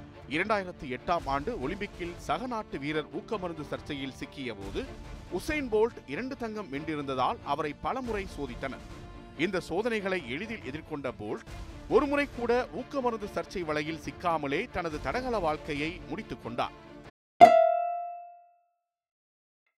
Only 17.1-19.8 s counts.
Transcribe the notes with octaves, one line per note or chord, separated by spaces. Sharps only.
E5 F5